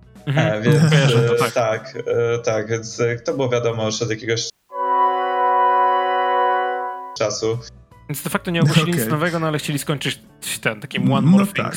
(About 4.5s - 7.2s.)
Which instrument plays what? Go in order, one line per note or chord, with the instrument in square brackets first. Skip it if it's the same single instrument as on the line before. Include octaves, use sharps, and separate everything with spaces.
[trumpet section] C4 F#4 B4 C#5 F#5 B5